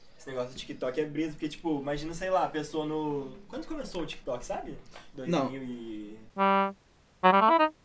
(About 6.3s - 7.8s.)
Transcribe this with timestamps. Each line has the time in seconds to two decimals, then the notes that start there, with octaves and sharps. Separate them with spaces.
6.39 G3
7.24 F#3
7.33 G3
7.41 A3
7.50 E4
7.59 D#4